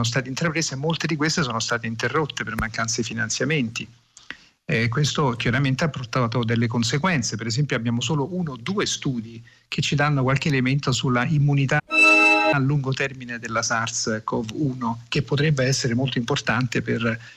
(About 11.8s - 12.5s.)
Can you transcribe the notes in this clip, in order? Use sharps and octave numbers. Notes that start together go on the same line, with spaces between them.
D#4 G#4 E6